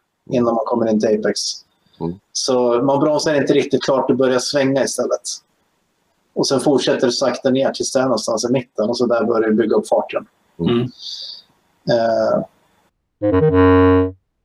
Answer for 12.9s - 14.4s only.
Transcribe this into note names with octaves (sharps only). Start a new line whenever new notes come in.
G#2
F#2
D#3
F#2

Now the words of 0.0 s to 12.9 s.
innan man kommer in till Apex. Mm. Så man bromsar inte riktigt klart och börjar svänga istället. Och sen fortsätter du sakta ner tills det är någonstans i mitten och så där börjar du bygga upp farten. Mm. Eh,